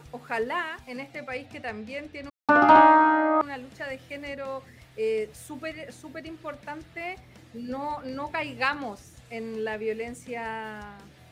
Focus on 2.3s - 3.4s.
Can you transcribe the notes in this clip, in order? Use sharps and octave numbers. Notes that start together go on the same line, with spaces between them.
D4
F5
G#4
D#4
G#4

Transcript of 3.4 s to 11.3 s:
una lucha de género eh, súper súper importante, no, no caigamos en la violencia